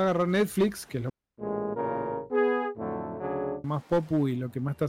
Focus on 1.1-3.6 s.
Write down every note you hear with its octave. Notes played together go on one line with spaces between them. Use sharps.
A1 A#2 G#3
A1 A#2 C#3 A#4
B3 G#4
F2 A2 D3 F#3 A3
D2 C#3 F#3 D4 G#4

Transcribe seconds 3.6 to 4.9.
más popu y lo que más está